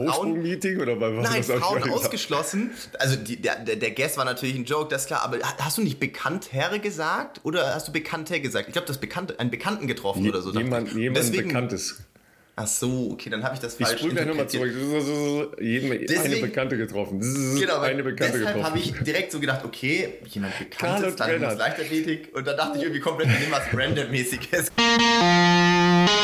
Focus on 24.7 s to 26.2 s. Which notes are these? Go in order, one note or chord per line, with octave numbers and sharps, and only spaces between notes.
A#3
A#3
F3
G#3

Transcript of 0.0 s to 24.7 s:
war Frauen, Meeting oder bei was Nein, Frauen ausgeschlossen. Also die, der, der Guest war natürlich ein Joke, das ist klar. Aber hast du nicht Bekanntere gesagt oder hast du Bekannte gesagt? Ich glaube, du hast Bekannte, einen Bekannten getroffen Je, oder so. Jemand, jemand Deswegen, Bekanntes. Ach so, okay, dann habe ich das falsch Ich spule gleich nochmal zurück. Jedem, Deswegen, eine Bekannte getroffen. Genau, eine Bekannte deshalb habe ich direkt so gedacht, okay, jemand Bekanntes, dann Leichtathletik. Und dann dachte ich irgendwie komplett, nimm was Randommäßiges.